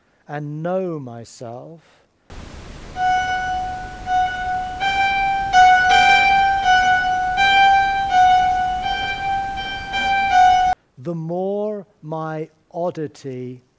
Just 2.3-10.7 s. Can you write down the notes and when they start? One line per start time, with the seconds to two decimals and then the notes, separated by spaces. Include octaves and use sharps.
2.97 F#5
4.06 F#5
4.80 G5
5.53 F#5
5.90 G5
6.63 F#5
7.38 G5
8.10 F#5
8.84 G5
9.57 G5
9.93 G5
10.31 F#5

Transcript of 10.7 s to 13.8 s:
the more my oddity